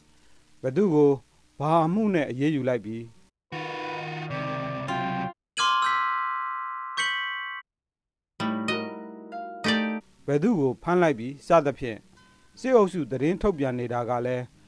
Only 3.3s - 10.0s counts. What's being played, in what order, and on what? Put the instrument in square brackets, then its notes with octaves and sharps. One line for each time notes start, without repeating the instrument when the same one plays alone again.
[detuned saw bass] D#3 [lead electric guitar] F4 F#4 [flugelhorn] B4
[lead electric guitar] C#2 C3 [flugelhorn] D5
[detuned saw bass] F#3 [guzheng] F4 [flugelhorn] G5
[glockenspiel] C6 D6 F6 G#6 D#7 F#7
E6 G6 B6
C#6 G6 B6 C#7 F#7
[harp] A2 D#4 E4 [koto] G3
[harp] F#4 A#4 [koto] D#5
[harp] F5
[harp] A3 A4 [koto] D#4 G4 D5